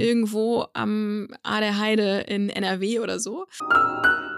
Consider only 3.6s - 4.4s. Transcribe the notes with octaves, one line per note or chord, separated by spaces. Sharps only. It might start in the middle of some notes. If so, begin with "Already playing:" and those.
Already playing: D#6
F6
E6
F#6